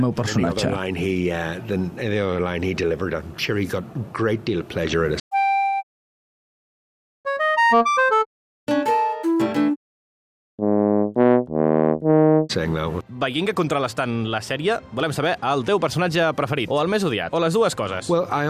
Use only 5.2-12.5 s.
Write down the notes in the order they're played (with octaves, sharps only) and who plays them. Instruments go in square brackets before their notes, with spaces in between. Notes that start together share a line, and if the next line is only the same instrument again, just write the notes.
[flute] G5
[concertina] C#5
D#5
A#5
A#3
D6
C5
A4
[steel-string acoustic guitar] C#4 D4
[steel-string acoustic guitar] A4 A#4 D#5 [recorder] A5
[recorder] E4
[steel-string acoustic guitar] G2 G3 A3
[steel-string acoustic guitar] E3 A3 [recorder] D4
[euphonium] G#2
B2
D#2
D#3